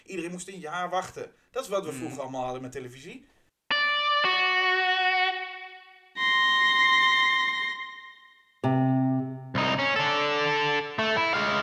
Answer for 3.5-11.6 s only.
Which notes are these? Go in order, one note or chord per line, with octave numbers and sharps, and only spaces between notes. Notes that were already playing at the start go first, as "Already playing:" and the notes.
D5
F#4
C6 A#6
C3
C2 D#4
C#4
D4 A4
A3
E4
G#3 F5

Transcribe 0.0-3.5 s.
Iedereen moest een jaar wachten. Dat is wat we Mm. vroeger allemaal hadden met televisie.